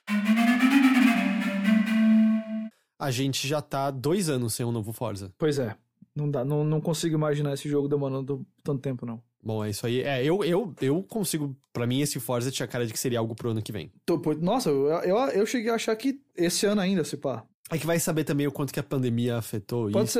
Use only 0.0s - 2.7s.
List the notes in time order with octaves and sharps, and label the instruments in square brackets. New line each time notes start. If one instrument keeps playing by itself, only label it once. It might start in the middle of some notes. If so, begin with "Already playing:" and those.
[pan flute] G#3
A3
A#3
B3
C4
C#4
C4
B3
A3
A#3
G3
G3
A3
A3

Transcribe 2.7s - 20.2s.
a gente já tá dois anos sem um novo Forza. Pois é. Não dá, não, não consigo imaginar esse jogo demorando tanto tempo, não. Bom, é isso aí. É, eu, eu, eu consigo. Pra mim, esse Forza tinha cara de que seria algo pro ano que vem. Nossa, eu, eu, eu cheguei a achar que esse ano ainda, se pá. É que vai saber também o quanto que a pandemia afetou Pode isso.